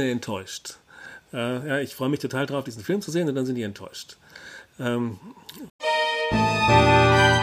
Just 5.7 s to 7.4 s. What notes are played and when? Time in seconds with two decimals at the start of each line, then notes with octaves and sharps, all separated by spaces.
5.82 A#4 D#5
6.32 A1 A3 A5 D#6
6.68 E2 A#2 D4 G4
7.11 B5 G6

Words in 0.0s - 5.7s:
enttäuscht. Äh, ja, ich freue mich total drauf, diesen Film zu sehen und dann sind die enttäuscht. Ähm,